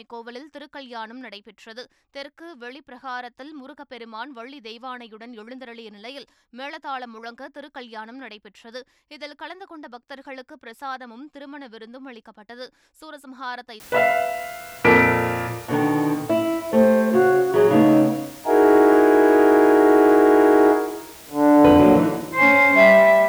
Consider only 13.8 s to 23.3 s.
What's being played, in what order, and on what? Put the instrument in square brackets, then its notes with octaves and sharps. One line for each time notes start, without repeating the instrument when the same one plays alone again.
[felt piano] B4 E5 F5
F2 A#2 A4 A#4 B6 D7
[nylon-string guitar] B2 D3 D#3
E4
[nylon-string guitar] A3 G4 [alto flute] C5
[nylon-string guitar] C#3 [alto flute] F#4
[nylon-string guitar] E3 F#3 [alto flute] G#4
[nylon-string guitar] C#3 A3 B3 [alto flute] D#4
[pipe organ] D#4 E4 F#4 G#4 A#4
[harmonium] D3
[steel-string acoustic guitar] F2 B4
F#3 G#3 A#3
E3 D#4
[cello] C#4 C5
[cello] G3 [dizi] E5